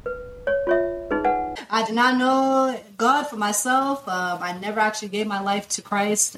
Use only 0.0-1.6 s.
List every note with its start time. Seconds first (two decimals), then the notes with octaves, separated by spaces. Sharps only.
0.06 B4
0.47 C#5
0.67 F4 C#5 E5
1.11 D#4 G#4 B4
1.24 B4 F#5 G#5